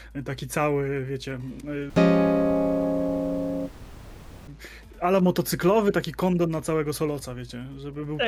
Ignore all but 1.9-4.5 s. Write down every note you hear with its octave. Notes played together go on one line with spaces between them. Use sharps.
F3 G#3 C#4 G4 D#5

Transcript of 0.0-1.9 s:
taki cały, wiecie,